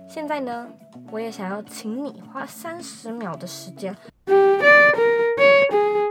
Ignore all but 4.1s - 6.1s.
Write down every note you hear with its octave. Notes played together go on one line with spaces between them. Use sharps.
G4
D5
A#4
C#5
G#4